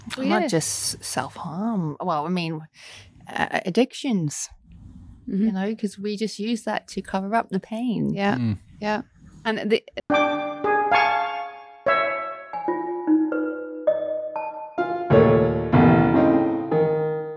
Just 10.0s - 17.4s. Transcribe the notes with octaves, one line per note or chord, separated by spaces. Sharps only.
D4 G5 D6
G#4
F5 G#5 A5 C#6
C#5 E5
G#5
F4
D#4
B4
D#5
A5
F4 F5
D#2 A#2 A3 C#5
A1 D#2 B2
A2 C#3 C4 D#4
D#3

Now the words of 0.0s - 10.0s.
Well, yeah. Not just self harm. Well, I mean, uh, addictions. You know, because we just use that to cover up the pain. Yeah, yeah, and the